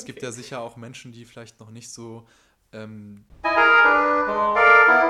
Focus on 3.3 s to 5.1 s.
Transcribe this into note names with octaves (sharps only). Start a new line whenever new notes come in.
E4 D#5 G#5
G#4 A#4 A#5
D4 B4
G#3
A4 A#4 D5 F5
B3 E4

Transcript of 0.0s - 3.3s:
es gibt ja sicher auch Menschen, die vielleicht noch nicht so ähm,